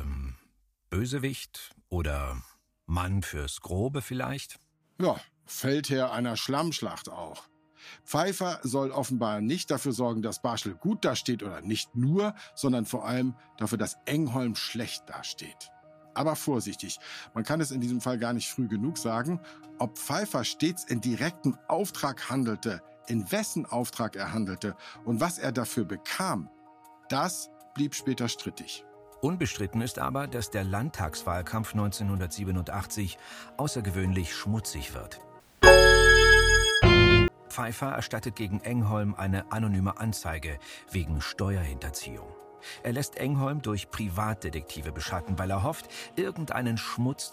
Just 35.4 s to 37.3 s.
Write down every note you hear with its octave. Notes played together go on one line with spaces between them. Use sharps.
E1 F#4 A4 C#5 A5 G#6
A1 E2 G#2 F4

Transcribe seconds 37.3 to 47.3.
Pfeiffer erstattet gegen Engholm eine anonyme Anzeige wegen Steuerhinterziehung. Er lässt Engholm durch Privatdetektive beschatten, weil er hofft, irgendeinen Schmutz